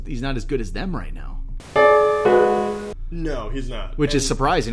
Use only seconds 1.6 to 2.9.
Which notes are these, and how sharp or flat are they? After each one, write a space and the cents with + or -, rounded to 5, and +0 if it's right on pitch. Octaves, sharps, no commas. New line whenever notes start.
G#4 +40 D5 +0
G#3 +0 F#4 -25 B4 +0